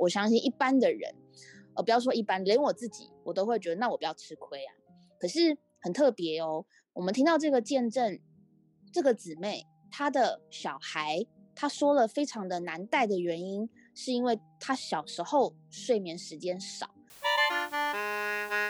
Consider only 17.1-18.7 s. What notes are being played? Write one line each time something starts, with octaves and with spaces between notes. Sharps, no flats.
D5 A#5 B5
D5 A5 C6
D4 F4
D4
G#3
G#3